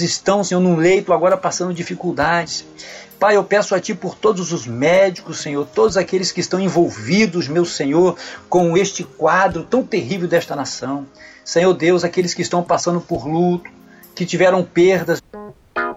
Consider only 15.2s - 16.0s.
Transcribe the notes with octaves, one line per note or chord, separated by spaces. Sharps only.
G#3
B3 F4 G#4 D#5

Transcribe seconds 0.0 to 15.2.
estão, Senhor, num leito agora passando dificuldades? Pai, eu peço a Ti por todos os médicos, Senhor, todos aqueles que estão envolvidos, meu Senhor, com este quadro tão terrível desta nação. Senhor Deus, aqueles que estão passando por luto, que tiveram perdas,